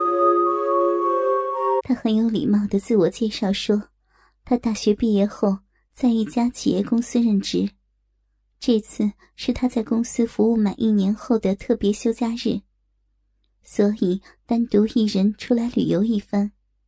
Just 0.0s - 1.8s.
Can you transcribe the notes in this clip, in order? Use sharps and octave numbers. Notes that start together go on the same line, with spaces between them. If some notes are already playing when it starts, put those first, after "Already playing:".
Already playing: F4 G#4 C#5 D#6
F4 G#4 C#5 C#6
G4 C5
G4 C5 A#5